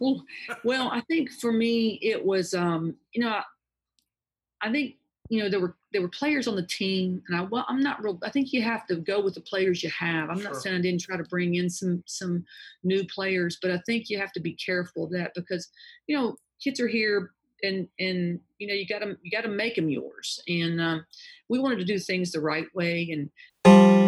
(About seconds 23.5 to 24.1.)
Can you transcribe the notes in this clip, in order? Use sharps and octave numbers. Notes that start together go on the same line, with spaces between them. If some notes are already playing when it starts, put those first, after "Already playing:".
F3 G3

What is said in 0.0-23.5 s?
Well, well I think for me it was um you know I, I think you know there were there were players on the team and I well, I'm not real I think you have to go with the players you have. I'm sure. not saying I didn't try to bring in some some new players, but I think you have to be careful of that because you know kids are here and and you know you got to you got to make them yours and um, we wanted to do things the right way and